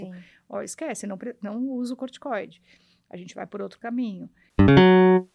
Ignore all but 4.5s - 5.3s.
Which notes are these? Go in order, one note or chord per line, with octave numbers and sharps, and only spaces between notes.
G2
C#3
F#3